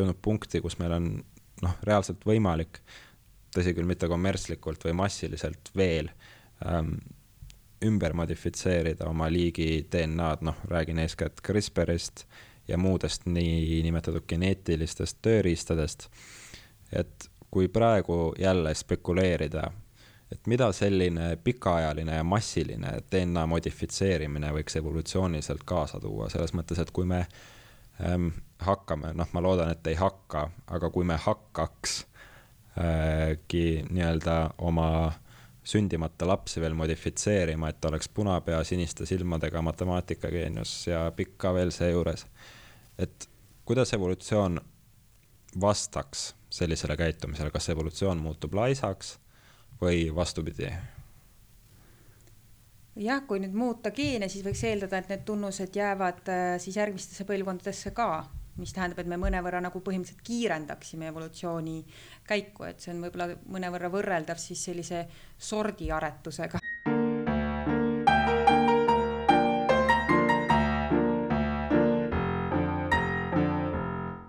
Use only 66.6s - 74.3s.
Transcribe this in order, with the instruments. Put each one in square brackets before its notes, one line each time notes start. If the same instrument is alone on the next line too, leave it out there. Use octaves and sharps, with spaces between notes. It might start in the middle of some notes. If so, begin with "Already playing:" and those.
Already playing: [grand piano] A#6
D3 A#3
D2
D3 A#3
D2 G5 G6
A#4 A#5
D3 A#3 G5
A#4 A#5
D2 A#4 A#5
D3 F3 A#3 D4 G5
D2 C5 C6
A#5 A#6
D3 F3 A#3 D4 C6 C7
A#5 A#6
D2 A#5 A#6
D3 F3 A#3 D4
D2
D3 F3 A#3 D4
F1
F2 D3
F1 A#5 A#6
F2 D3
F1